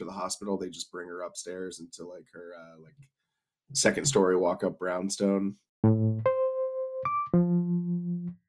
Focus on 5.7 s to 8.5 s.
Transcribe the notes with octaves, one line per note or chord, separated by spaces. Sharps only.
A2
C5
D6
F3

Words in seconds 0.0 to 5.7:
the hospital, they just bring her upstairs into like her uh, like second story walk up brownstone.